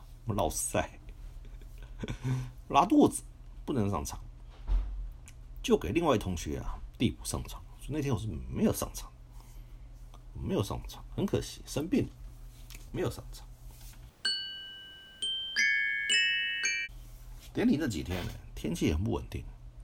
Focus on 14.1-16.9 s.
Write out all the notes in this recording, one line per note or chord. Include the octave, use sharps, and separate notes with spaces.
G6 F#7
G7
G#6 A6 C7 C#7
A#6 E7 F#7
G6 D7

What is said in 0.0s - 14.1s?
我老塞，拉肚子，不能上场，就给另外同学啊递补上场。那天我是没有上场。没有上场，很可惜，生病，没有上场。